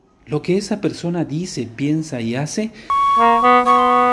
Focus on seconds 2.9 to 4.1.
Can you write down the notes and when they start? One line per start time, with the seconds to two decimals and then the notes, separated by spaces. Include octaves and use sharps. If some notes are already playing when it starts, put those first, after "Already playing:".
Already playing: C#6
3.19 A#3
3.43 B3
3.66 B3 C#6
3.79 C6
3.90 C#6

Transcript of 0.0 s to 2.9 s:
Lo que esa persona dice, piensa y hace